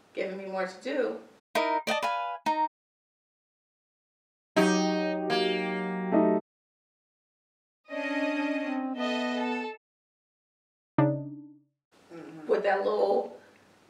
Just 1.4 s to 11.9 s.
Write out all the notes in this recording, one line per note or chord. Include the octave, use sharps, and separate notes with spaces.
D#4 E4 A#4 D#5
D5 D#5 F#5 A5
B4 F5 G#5
D#4 A#5
F#3 D#4 G4
A#3
A3 D#4
C#4 D4 D#5
C4
B3 A4 D#5 E5
A4
C#3 D4 D#4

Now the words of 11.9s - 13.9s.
Mhm. with that little